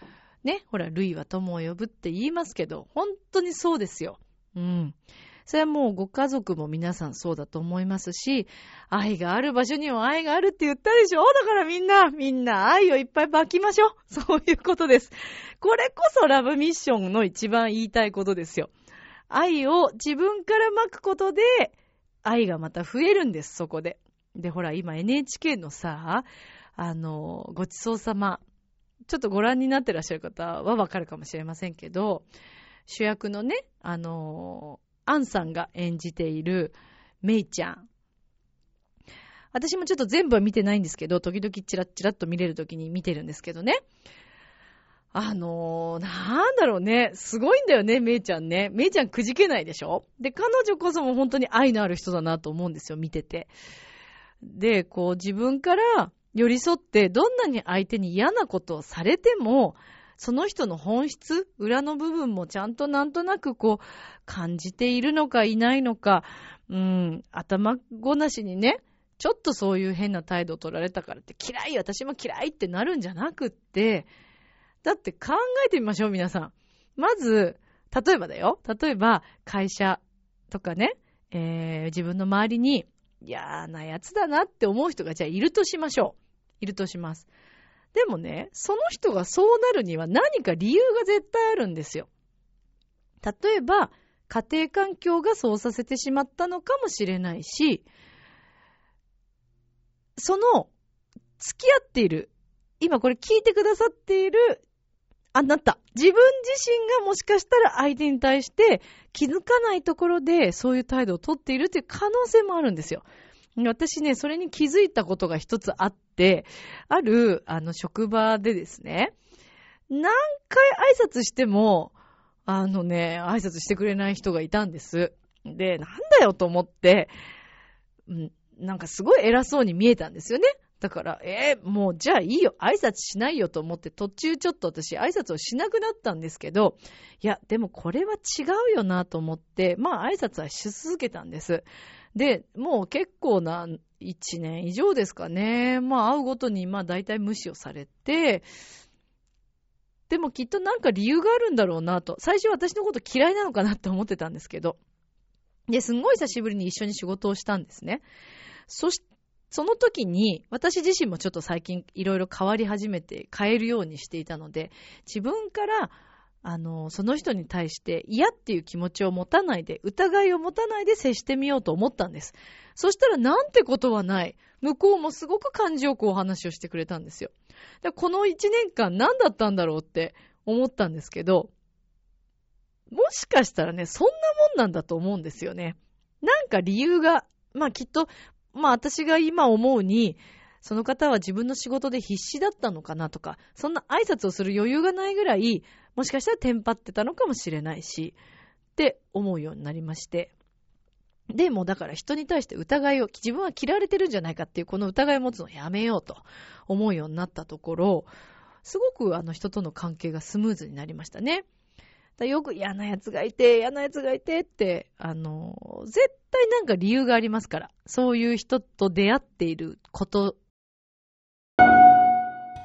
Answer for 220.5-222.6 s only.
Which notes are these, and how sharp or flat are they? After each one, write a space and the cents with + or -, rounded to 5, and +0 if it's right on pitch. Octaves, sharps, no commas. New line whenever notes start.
F#5 -20